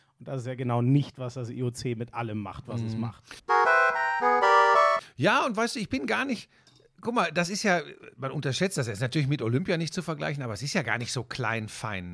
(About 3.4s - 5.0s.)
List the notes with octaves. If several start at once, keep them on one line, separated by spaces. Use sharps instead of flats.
F#4 G#4 A#4
B4 C5 E5 G5
G5 A#5
B3 G#4
G4 A#4 D5 B5
D5 E5 C#6